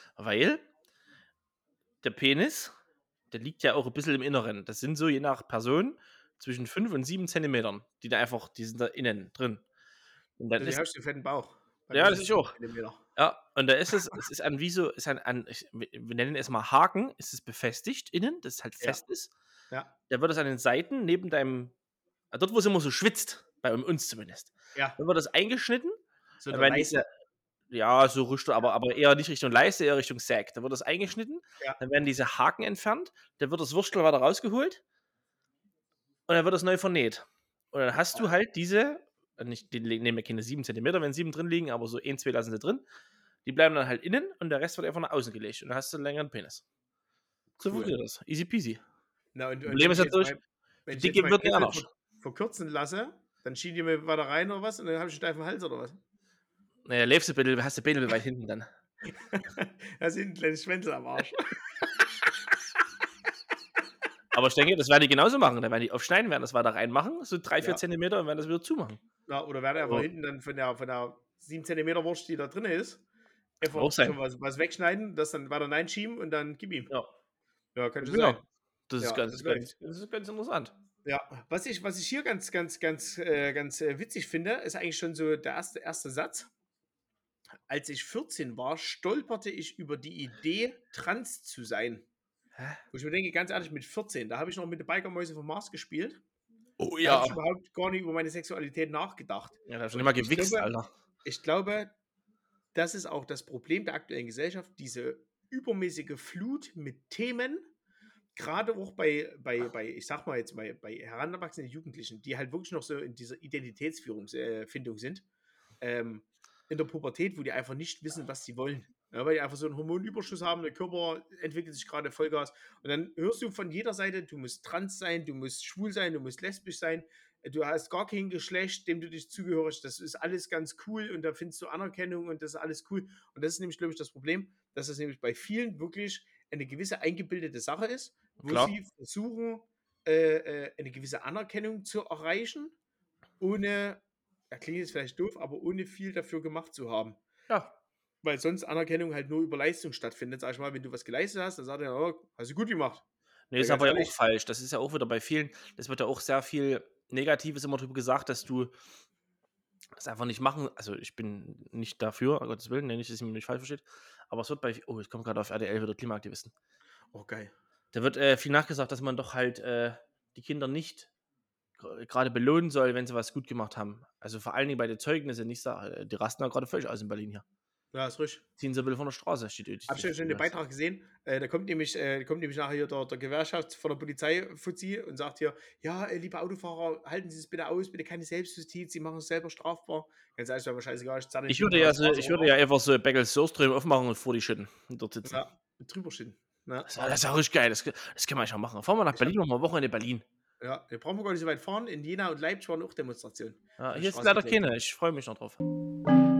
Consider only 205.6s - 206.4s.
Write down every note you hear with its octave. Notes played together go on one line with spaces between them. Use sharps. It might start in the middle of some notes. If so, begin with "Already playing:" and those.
Already playing: E3 B3 D4
D3 F3 C4